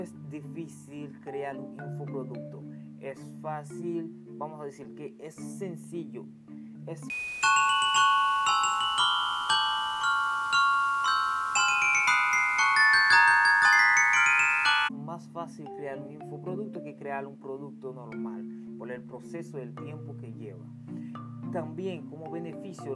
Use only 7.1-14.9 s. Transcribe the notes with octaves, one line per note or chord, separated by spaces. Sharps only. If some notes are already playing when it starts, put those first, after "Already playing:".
Already playing: D#7
A5 C#6 F#6 E7
F7
F#7
F#7
A5 C#6 F#6 F7
G#5 C6 E6 F7
F7
F#7
B5 D6 F6 G7
A5 D6 G6 F#7
C#6 F6
C#6 F6 F7
C6 E6 G6
G#5 C6 F6 E7
D#7
D7
C#7
B5 D#6 F#6 C7
C7
A5 C#6 F#6 C#7
A6
G6
A#5 D#6 F#6 G#6
G6
G#6
G#5 C6 D#6 F#6 A6
C7
B6
C#7
C6 F6 D7
D#7
E7
A5 D6 F#6 F#7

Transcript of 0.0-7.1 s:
es difícil crear un infoproducto. Es fácil, vamos a decir que es sencillo. Es